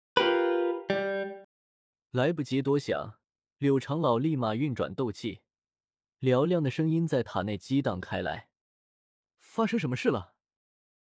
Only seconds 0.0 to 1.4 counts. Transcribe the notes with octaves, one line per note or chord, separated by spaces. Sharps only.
F4 G4 A#4 B4
G3